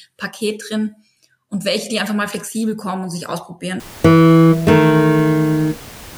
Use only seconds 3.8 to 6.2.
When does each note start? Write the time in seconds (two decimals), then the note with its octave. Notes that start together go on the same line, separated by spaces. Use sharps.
4.04 E3
4.67 D#3 A3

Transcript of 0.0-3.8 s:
Paket drin. Und welche, die einfach mal flexibel kommen und sich ausprobieren.